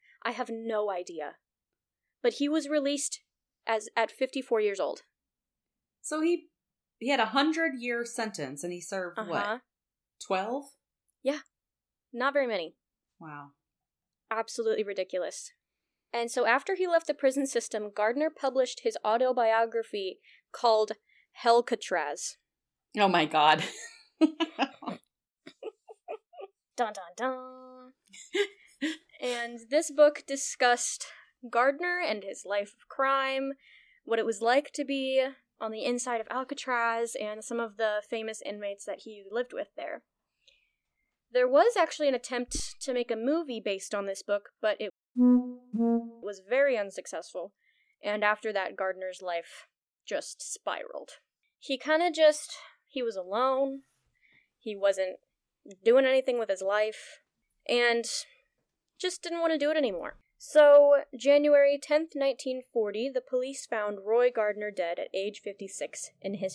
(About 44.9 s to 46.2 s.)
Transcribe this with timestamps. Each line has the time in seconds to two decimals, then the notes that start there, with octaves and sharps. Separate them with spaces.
45.17 B3
45.73 G#3
45.77 A#3